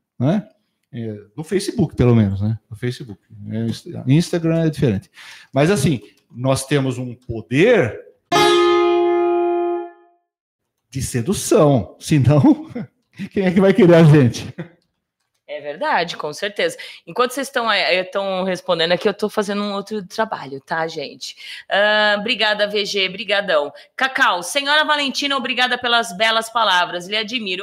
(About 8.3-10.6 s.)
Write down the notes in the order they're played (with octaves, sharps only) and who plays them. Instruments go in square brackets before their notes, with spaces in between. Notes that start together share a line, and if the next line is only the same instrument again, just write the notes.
[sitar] F4 G#4